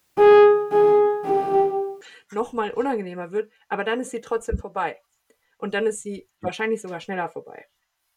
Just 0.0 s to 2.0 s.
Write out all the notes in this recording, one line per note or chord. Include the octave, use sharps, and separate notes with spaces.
G#4
G#4
G4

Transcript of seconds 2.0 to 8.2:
nochmal unangenehmer wird, aber dann ist sie trotzdem vorbei. Und dann ist sie wahrscheinlich sogar schneller vorbei.